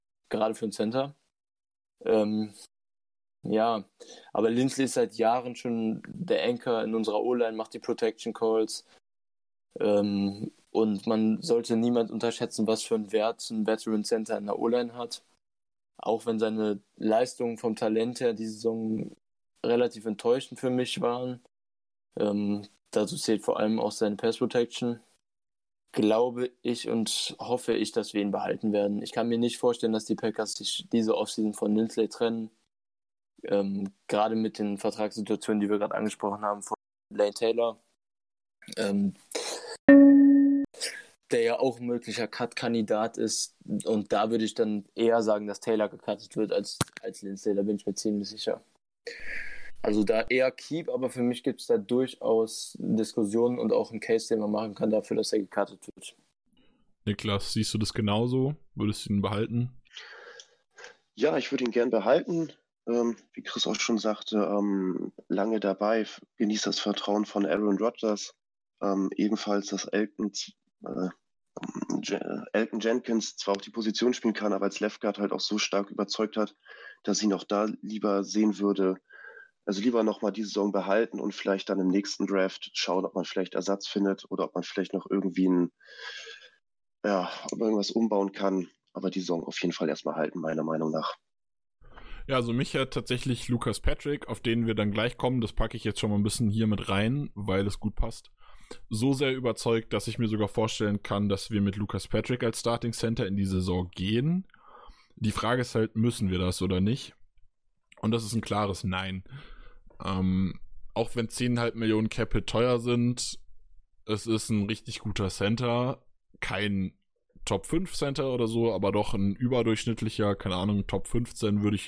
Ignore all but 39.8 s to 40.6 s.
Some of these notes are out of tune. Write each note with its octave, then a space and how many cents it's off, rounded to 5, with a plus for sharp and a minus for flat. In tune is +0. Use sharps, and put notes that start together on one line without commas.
C#4 +15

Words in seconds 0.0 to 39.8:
gerade für einen Center. Ähm, ja, aber Lindsley ist seit Jahren schon der Anchor in unserer O-Line, macht die Protection Calls. Ähm, und man sollte niemand unterschätzen, was für einen Wert ein Veteran Center in der O-Line hat. Auch wenn seine Leistungen vom Talent her diese Saison relativ enttäuschend für mich waren. Ähm, dazu zählt vor allem auch seine Pass Protection. Glaube ich und hoffe ich, dass wir ihn behalten werden. Ich kann mir nicht vorstellen, dass die Packers sich diese Offseason von Lindsley trennen ähm, gerade mit den Vertragssituationen, die wir gerade angesprochen haben, von Lane Taylor, ähm,